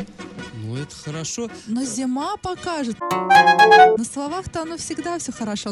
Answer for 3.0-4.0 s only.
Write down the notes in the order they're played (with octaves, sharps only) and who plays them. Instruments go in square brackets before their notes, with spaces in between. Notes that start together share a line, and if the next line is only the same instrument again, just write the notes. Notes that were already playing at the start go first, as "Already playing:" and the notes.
Already playing: [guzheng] D4 F4
F#3
[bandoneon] G5
[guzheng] F3 [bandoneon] G#5
[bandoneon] G#5
[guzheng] A3 [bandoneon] G#5
[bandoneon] G#5
F#5